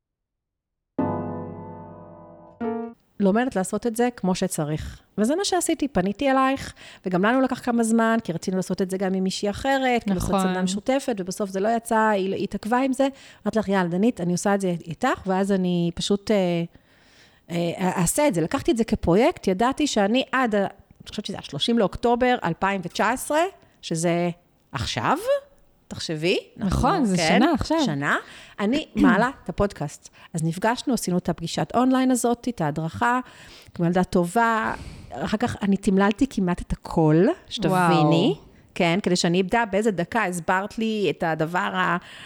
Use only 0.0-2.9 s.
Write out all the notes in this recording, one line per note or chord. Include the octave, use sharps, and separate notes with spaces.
G1 E3 F3 G#3 B3 A5
A#3 A4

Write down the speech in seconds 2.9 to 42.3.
לומדת לעשות את זה כמו שצריך. וזה מה שעשיתי, פניתי אלייך, וגם לנו לקח כמה זמן, כי רצינו לעשות את זה גם עם מישהי אחרת, כאילו נכון. לעשות סדנה משותפת, ובסוף זה לא יצא, היא התעכבה עם זה. אמרתי לך, יאללה, דנית, אני עושה את זה איתך, ואז אני פשוט אה, אה, אעשה את זה. לקחתי את זה כפרויקט, ידעתי שאני עד, אני חושבת שזה ה-30 לאוקטובר 2019, שזה עכשיו, תחשבי. נכון, אנחנו- זה כן, שנה עכשיו. שנה. אני מעלה את הפודקאסט. אז נפגשנו, עשינו את הפגישת אונליין הזאת, את ההדרכה, כמו ילדה טובה. אחר כך אני תמללתי כמעט את הכל, שתביני. וואו. כן, כדי שאני אדע באיזה דקה הסברת לי את הדבר ה...